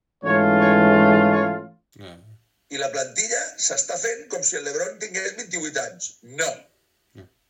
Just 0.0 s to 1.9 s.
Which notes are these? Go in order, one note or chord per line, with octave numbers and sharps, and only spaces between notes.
G#2 E3 A3 C#4 F4 C#5
C#5
C#5